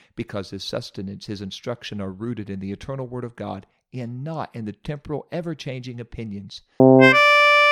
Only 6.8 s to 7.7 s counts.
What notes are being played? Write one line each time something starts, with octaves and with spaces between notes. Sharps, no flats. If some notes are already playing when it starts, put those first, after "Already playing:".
Already playing: C3
C5
D5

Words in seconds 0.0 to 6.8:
because his sustenance, his instruction are rooted in the eternal Word of God and not in the temporal, ever changing opinions